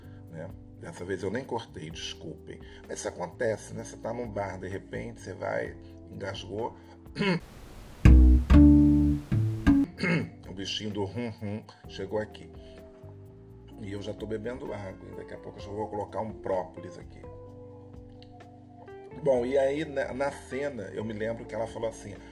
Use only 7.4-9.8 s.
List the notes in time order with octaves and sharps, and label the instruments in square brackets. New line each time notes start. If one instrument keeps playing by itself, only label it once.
[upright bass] B1
D2 D4
A2
C#4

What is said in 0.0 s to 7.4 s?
né? Dessa vez eu nem cortei, desculpem. Mas isso acontece, né? Você tá num bar, de repente, você vai, engasgou,